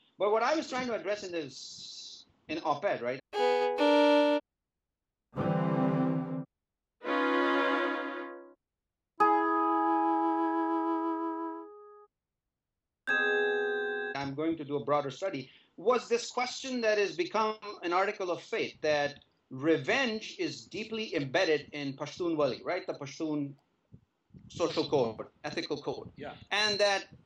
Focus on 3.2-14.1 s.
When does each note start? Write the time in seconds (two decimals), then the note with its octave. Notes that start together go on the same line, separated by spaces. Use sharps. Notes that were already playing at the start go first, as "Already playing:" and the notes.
3.34 B3 G#4
3.79 D4 A#4
5.35 D3 E3 G3 C4
7.06 C#4 D#4 F4 B4
9.20 E4 G#4
13.07 B2 C4 G#4 G6 G#6 E7